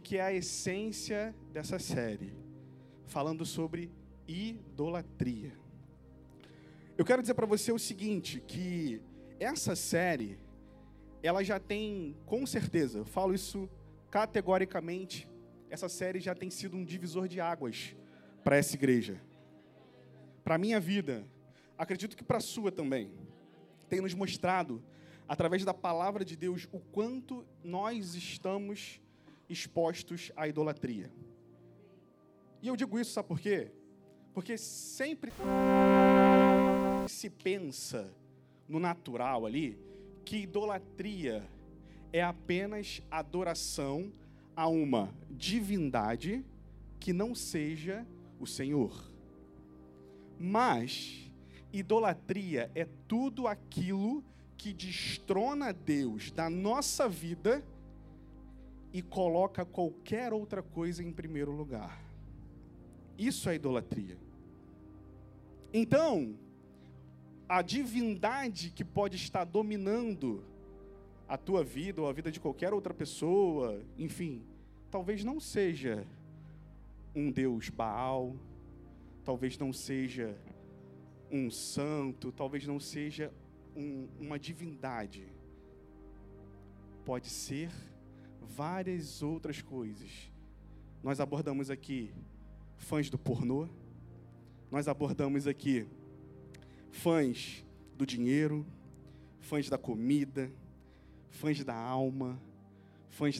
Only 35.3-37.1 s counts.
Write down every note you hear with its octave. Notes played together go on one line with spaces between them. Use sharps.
G3 C4